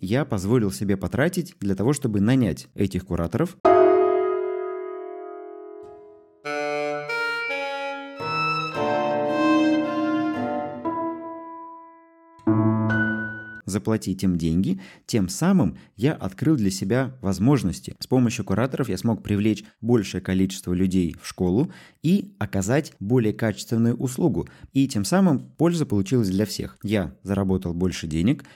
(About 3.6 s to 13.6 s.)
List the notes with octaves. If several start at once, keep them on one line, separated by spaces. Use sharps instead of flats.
E4 F#4 G#4 D#5 F5 D#6
D3
A#4
C#4
D#3 B4 E6
A#2 D3 A3 C5
D#4 C5
D#4 F4
G2 D3 B3
E4
A2
F#6